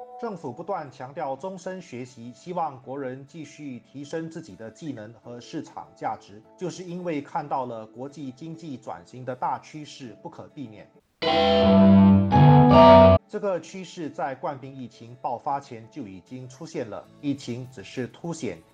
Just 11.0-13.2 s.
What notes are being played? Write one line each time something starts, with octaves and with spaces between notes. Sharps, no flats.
E4 B4 G5
G2
D2 G#2 B3 G#5
F#2 D5 E5 A#5